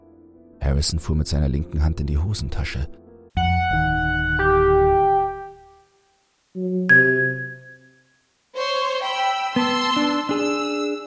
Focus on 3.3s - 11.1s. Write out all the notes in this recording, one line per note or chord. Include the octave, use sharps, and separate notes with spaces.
F2 F#5
D1 D#3
G4
F#3
C3 G#6
C5 C#5
G5 B5 E6
B3 A5 C6 E6
D4
D4 G#4 E6